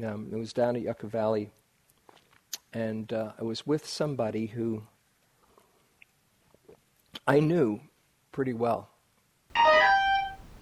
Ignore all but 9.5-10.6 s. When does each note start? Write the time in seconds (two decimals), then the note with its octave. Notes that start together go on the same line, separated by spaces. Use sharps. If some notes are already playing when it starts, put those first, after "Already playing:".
9.57 A#5
9.65 D#5
9.73 B5
9.82 G5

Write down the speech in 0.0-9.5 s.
Um, it was down at Yucca Valley, and uh, I was with somebody who I knew pretty well,